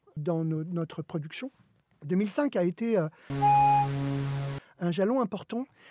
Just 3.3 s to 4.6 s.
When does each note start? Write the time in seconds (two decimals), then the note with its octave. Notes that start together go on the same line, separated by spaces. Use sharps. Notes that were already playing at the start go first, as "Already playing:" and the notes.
Already playing: C#3
3.42 G#5
3.86 C#3